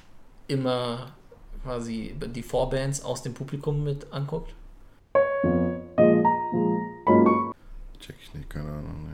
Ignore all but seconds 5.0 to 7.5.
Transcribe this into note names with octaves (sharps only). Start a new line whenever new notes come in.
C#5
F2 F3 B3 F4
A#2 F3 G#3 D#5
A#5
A#2 F3 G#3
G#2 F#3 A#3 C#4 F4 B5
C#6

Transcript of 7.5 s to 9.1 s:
Check ich nicht, keine Ahnung.